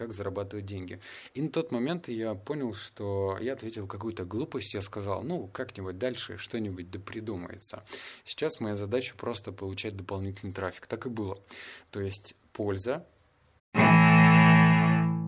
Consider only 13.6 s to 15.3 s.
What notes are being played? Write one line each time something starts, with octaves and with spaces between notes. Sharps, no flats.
A2 E3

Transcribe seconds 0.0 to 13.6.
как зарабатывать деньги. И на тот момент я понял, что я ответил какую-то глупость, я сказал, ну, как-нибудь дальше что-нибудь да придумается. Сейчас моя задача просто получать дополнительный трафик. Так и было. То есть польза